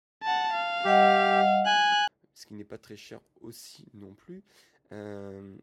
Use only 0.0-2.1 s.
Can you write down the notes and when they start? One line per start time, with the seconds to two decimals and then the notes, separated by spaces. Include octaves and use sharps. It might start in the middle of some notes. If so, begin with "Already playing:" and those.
0.23 F#5 A5
0.53 F5
0.85 G3 G4 D#5 F#5
1.66 G#5 F#6